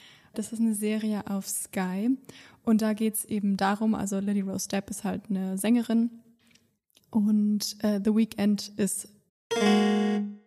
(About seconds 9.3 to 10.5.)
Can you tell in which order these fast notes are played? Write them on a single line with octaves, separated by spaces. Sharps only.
A#4 A#3 G#3 F#4